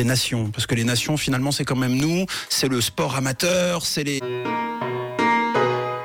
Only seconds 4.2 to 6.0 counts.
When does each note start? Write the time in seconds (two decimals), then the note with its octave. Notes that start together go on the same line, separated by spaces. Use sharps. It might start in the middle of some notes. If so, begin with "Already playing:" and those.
Already playing: B2
4.45 A#3
4.81 B2
5.19 A#3
5.54 B2 G#4 B4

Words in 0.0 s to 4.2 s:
nations. Parce que les nations, finalement, c'est quand même nous, c'est le sport amateur, c'est les,